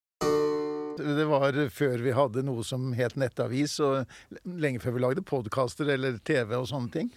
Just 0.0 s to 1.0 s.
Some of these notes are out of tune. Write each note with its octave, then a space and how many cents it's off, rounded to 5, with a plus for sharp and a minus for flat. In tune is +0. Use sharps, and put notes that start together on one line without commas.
D3 +30 F#4 +15